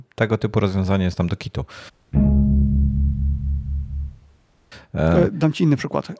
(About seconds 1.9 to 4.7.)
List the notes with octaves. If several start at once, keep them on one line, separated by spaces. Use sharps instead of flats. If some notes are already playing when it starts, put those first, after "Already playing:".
D1 C#2 G#3